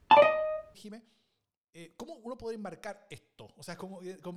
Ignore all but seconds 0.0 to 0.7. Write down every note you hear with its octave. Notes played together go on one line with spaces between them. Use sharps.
A5
D5
D#5